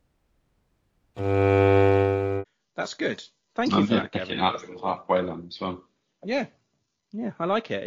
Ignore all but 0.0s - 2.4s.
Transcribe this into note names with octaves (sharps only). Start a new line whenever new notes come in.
G2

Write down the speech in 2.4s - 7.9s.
that's good. Thank you Um, for yeah, that, Kevin. out the halfway line as well. Yeah. Yeah, I like it.